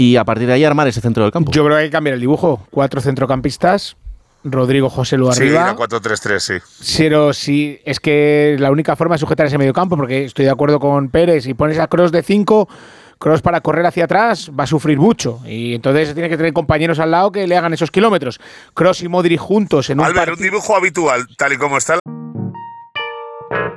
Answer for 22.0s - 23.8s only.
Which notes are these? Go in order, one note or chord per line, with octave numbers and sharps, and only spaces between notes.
D#3 A#3
A2 C#3 F#3
A#5
A#4 D5 A5 D6
B1 E3 G#3 A#4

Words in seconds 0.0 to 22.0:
y a partir de ahí armar ese centro del campo. Yo creo que hay que cambiar el dibujo. Cuatro centrocampistas, Rodrigo José Lu arriba. Sí, la 4-3-3, sí. Pero sí, es que la única forma es sujetar ese medio campo, porque estoy de acuerdo con Pérez, y pones a Cross de 5, Cross para correr hacia atrás va a sufrir mucho. Y entonces tiene que tener compañeros al lado que le hagan esos kilómetros. Cross y Modric juntos en un Albert, un dibujo habitual, tal y como está en